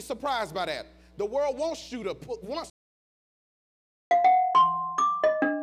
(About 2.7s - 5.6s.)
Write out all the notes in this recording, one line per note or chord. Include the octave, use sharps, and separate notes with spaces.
F5
F#5
C6
D6
D#5
D4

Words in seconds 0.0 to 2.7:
surprised by that. The world wants you to wants